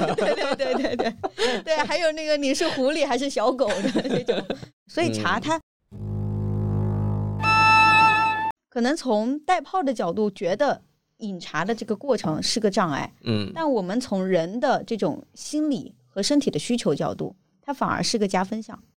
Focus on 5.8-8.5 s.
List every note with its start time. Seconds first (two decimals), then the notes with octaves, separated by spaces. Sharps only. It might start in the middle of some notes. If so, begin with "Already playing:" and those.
5.95 G#1
7.45 A5 E6